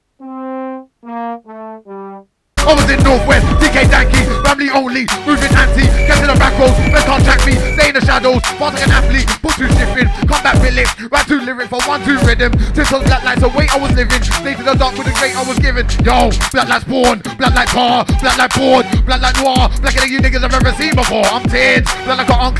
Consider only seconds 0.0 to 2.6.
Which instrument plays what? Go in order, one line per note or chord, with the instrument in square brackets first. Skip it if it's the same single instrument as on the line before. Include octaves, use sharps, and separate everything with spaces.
[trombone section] C4
A#3
A3
G3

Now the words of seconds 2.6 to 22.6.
I was in Northwest, DK Danky, family only. Moving anti, get to the back road. Feds can't track me, stay in the shadows. Fast like an athlete, put two shifting. Come back with lips, right two lyric for one two rhythm. Since those black lights way I was living. Stay to the dark with the great I was given. Yo, black lights born, black light car, black light board, black light noir, blacker than you niggas I've ever seen before. I'm Tintz, black like an